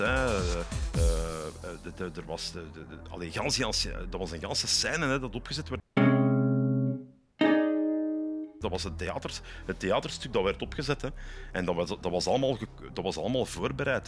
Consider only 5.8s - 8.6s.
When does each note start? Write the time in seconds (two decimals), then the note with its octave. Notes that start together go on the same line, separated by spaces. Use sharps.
5.97 C3 G#3 C#4
7.41 D#4 G#4 D5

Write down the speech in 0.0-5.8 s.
Hè. Uh, uh, er was, de, de, dat was een ganse scène hè, dat opgezet werd.